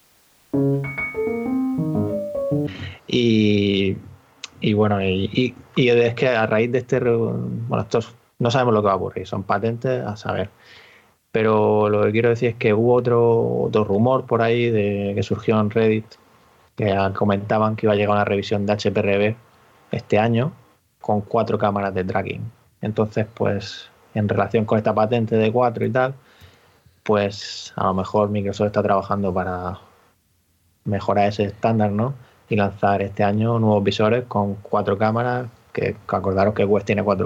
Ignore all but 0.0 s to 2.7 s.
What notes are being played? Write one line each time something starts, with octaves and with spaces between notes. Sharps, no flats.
C#3
C#7
C#7
A4
A#3
C4
D#3
G#2
D5
C#5
D3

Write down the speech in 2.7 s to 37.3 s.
y, y bueno, y, y- y es que a raíz de este. Bueno, estos no sabemos lo que va a ocurrir, son patentes a saber. Pero lo que quiero decir es que hubo otro, otro rumor por ahí de, que surgió en Reddit que comentaban que iba a llegar una revisión de HPRB este año con cuatro cámaras de tracking. Entonces, pues, en relación con esta patente de cuatro y tal, pues a lo mejor Microsoft está trabajando para mejorar ese estándar, ¿no? Y lanzar este año nuevos visores con cuatro cámaras, que, acordaros que Quest tiene cuatro